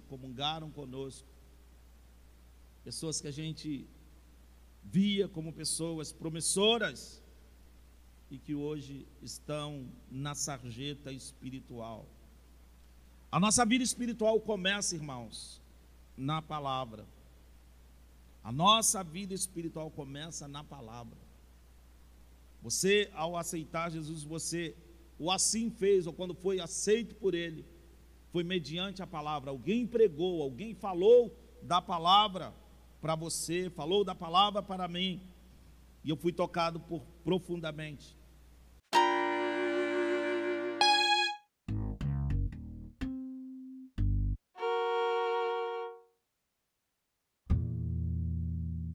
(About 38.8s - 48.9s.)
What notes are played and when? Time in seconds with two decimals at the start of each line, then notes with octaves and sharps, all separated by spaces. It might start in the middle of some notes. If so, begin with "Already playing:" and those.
38.93 A#2 D4 F4 G5 A#5 B5
40.81 G#5
41.68 G#1
42.01 C#2
42.30 F#1
42.52 D#1
43.01 C4
43.98 G1
44.59 F#4 A#4
47.50 E2 A#2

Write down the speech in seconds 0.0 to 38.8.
comungaram conosco, pessoas que a gente via como pessoas promissoras e que hoje estão na sarjeta espiritual. A nossa vida espiritual começa, irmãos, na palavra. A nossa vida espiritual começa na palavra. Você, ao aceitar Jesus, você o assim fez, ou quando foi aceito por Ele, foi mediante a palavra. Alguém pregou, alguém falou da palavra para você, falou da palavra para mim, e eu fui tocado por profundamente.